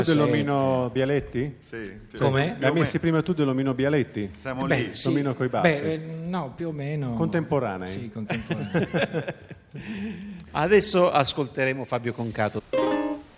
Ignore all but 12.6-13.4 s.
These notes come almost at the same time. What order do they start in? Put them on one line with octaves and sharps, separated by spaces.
C5 D#4 G4 G#4 D4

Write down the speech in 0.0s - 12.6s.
77. dell'omino Bialetti? Sì, più o L'hai messi prima tu dell'omino Bialetti? Siamo Beh, lì. sì. L'omino coi baffi. Beh, eh, no, più o meno. Contemporanei? Sì, contemporanei. Adesso ascolteremo Fabio Concato